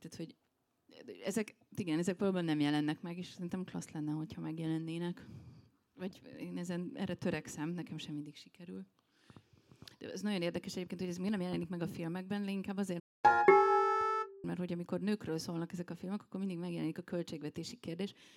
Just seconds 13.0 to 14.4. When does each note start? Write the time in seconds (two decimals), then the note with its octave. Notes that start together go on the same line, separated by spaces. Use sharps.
13.25 F4 A#4 G#5
13.48 G4 A4